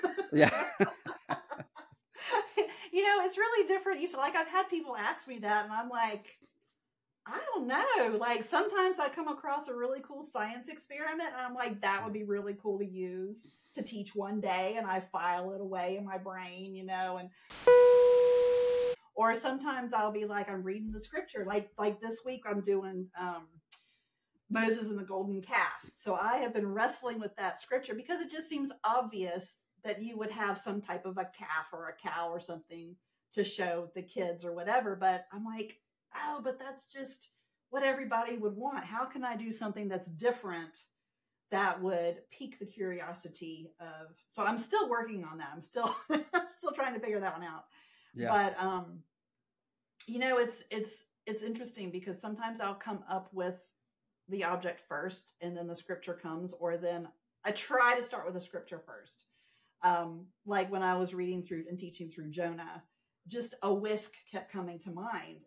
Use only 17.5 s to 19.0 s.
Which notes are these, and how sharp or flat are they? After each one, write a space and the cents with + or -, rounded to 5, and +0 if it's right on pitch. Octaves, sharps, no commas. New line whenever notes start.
B4 -10